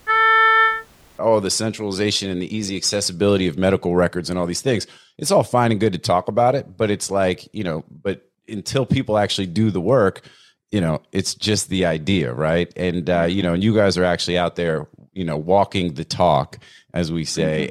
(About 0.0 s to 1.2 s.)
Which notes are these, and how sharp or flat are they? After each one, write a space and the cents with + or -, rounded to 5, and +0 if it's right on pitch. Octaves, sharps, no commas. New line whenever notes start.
A4 +20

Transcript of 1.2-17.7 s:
oh the centralization and the easy accessibility of medical records and all these things. It's all fine and good to talk about it, but it's like you know, but until people actually do the work, you know, it's just the idea, right? And uh, you know, and you guys are actually out there, you know, walking the talk as we say.